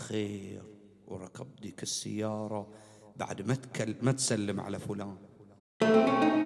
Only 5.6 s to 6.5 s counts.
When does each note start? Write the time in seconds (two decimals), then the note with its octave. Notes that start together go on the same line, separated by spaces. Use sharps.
5.82 A3
5.94 C4
6.07 C#4
6.22 D#4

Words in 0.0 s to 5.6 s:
خير وركب ديك السيارة بعد ما ما تسلم على فلان.